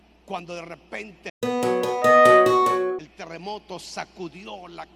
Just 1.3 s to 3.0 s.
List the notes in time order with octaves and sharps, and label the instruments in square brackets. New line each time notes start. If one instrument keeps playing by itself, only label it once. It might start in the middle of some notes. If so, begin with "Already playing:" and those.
[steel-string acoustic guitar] B3
F#3
B3
[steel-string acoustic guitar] B3 [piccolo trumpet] D#5
[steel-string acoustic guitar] F#3
F#4
F#3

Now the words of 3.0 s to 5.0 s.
el terremoto sacudió la